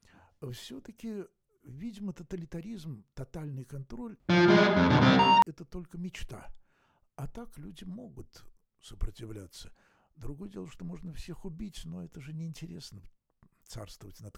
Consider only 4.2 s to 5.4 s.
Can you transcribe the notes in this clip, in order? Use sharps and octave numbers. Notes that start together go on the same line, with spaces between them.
F3
G3 G#3
F2
B2 D3
G3 C4
A#5